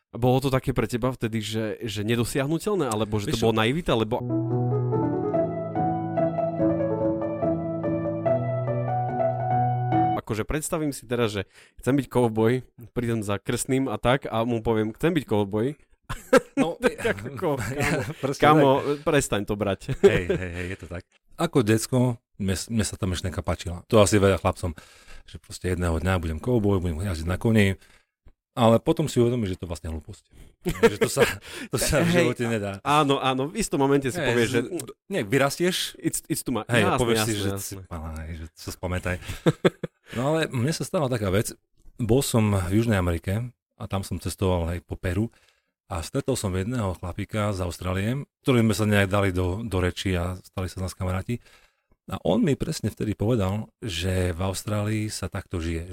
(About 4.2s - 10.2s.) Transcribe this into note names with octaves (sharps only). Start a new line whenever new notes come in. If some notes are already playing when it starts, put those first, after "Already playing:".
Already playing: B2
E4
B2 F#4
G#4
A2 E3 A4
D4
F#4
G#4
A2 E3 E5
A2 E3 F#5
A2 E3 E5
E5
A2 E3 C#5
D5
C#5
A4
A2 E3 C#5
D5
A2 E3 E5
A2 E3 D5
D5
B2 E5
B2 D5
F#5
B2 F#5
E5
F#5
B2 F#5
A2 E3 F#5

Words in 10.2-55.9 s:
akože predstavím si teraz, že chcem byť cowboy, prídem za krstným a tak a mu poviem, chcem byť cowboy, No, ako, kamo, kamo prestaň to brať. Hej, hej, hej, je to tak ako decko, mne, mne sa tá myšlenka páčila. To asi veľa chlapcom, že proste jedného dňa budem kouboj, budem jazdiť na koni, ale potom si uvedomí, že to vlastne hlúposť. že to sa, to sa v živote nedá. Áno, áno, v istom momente si hey, povieš, že... Nie, vyrastieš, it's, it's too much. Hej, jasne, povieš jasne, si, že, si, hej, že sa spamätaj. no ale mne sa stala taká vec, bol som v Južnej Amerike a tam som cestoval aj po Peru a stretol som jedného chlapíka z Austrálie, ktorým sme sa nejak dali do, do reči a stali sa nás kamaráti. A on mi presne vtedy povedal, že v Austrálii sa takto žije.